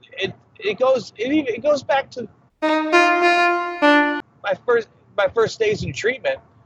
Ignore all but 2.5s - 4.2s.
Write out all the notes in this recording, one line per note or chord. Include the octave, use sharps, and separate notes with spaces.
D#4
F4
F4
D4